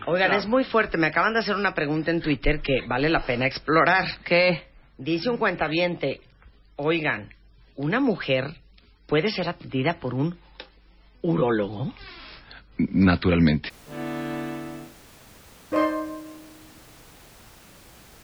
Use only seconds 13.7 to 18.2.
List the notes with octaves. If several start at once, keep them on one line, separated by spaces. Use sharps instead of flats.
D3 B3 E4
D#4 C5 D5 D#5 C6